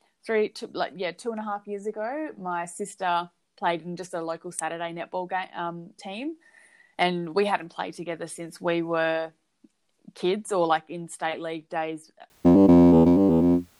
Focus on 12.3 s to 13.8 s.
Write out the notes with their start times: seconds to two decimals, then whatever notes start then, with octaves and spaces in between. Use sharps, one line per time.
12.45 F2
12.56 G2
12.68 F2
12.93 E2
13.06 F2
13.17 G2
13.30 E2
13.41 F2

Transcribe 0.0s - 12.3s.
three, two, like yeah, two and a half years ago, my sister played in just a local Saturday netball game um, team, and we hadn't played together since we were kids or like in state league days.